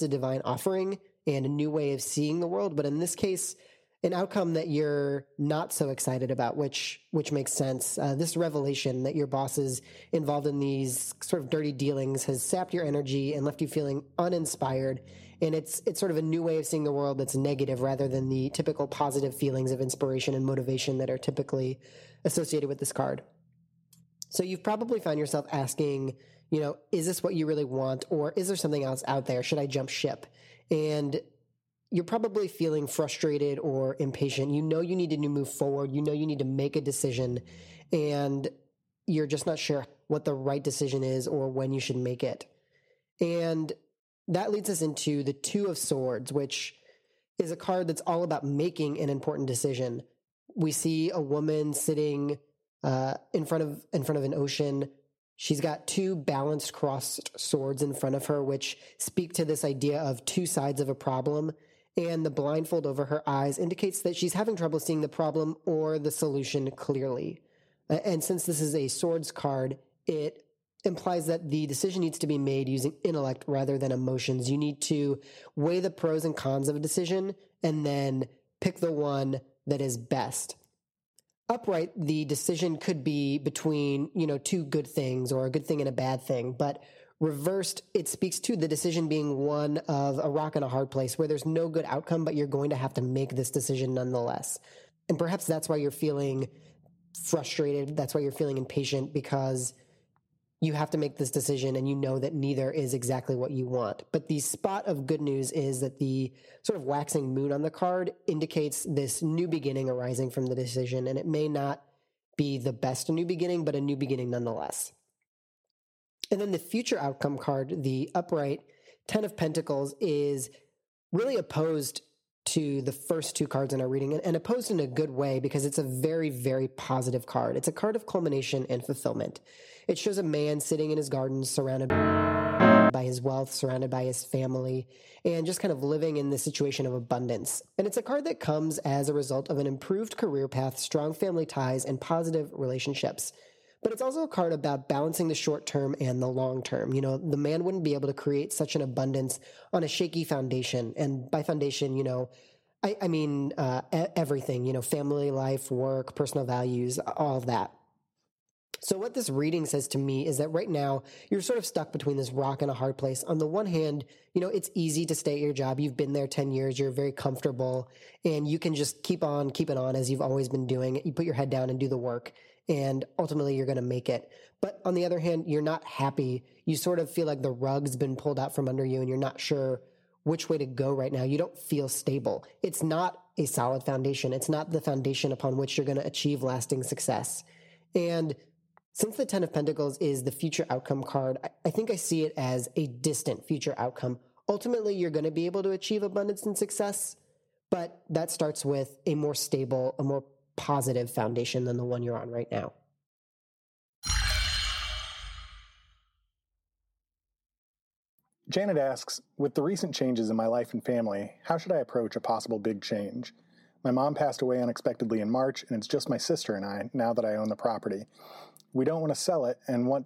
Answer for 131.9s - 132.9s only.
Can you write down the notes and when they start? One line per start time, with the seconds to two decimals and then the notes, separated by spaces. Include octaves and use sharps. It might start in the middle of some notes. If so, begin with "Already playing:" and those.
Already playing: F#1 F#2 D#3 A3
132.60 A2 F#3 C4 D#4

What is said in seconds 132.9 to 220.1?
by his wealth, surrounded by his family, and just kind of living in the situation of abundance. And it's a card that comes as a result of an improved career path, strong family ties, and positive relationships. But it's also a card about balancing the short term and the long term. You know, the man wouldn't be able to create such an abundance on a shaky foundation. And by foundation, you know, I, I mean, uh, everything, you know, family life, work, personal values, all of that. So what this reading says to me is that right now you're sort of stuck between this rock and a hard place. On the one hand, you know, it's easy to stay at your job. You've been there 10 years. You're very comfortable and you can just keep on keeping on as you've always been doing. You put your head down and do the work and ultimately you're going to make it. But on the other hand, you're not happy. You sort of feel like the rug's been pulled out from under you and you're not sure which way to go right now. You don't feel stable. It's not a solid foundation. It's not the foundation upon which you're going to achieve lasting success. And since the 10 of Pentacles is the future outcome card, I think I see it as a distant future outcome. Ultimately, you're going to be able to achieve abundance and success, but that starts with a more stable, a more positive foundation than the one you're on right now. Janet asks, with the recent changes in my life and family, how should I approach a possible big change? My mom passed away unexpectedly in March, and it's just my sister and I now that I own the property. We don't want to sell it and want